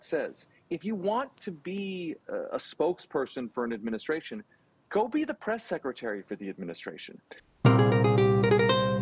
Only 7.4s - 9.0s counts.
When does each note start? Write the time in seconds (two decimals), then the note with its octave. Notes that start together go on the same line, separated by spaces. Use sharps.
7.65 C2 A#2 G3 C4 A#4
7.79 G#4
7.92 A#4
8.04 G#4
8.18 G4
8.44 A#4
8.51 G#4
8.59 A#4
8.69 C5